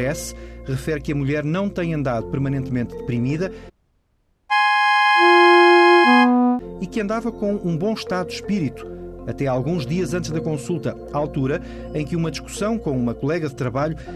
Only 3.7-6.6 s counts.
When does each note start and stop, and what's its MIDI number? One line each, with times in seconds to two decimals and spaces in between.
4.50 6.23 80
4.50 6.23 84
5.17 6.05 65
6.06 6.54 59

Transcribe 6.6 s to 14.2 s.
e que andava com um bom estado de espírito, até alguns dias antes da consulta, altura em que uma discussão com uma colega de trabalho